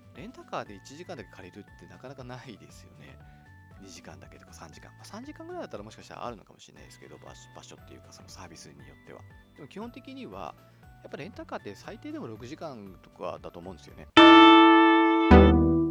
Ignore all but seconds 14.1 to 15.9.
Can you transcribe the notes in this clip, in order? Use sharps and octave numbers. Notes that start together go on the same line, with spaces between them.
D#4 E4 A4 D6
D#2 G3 B3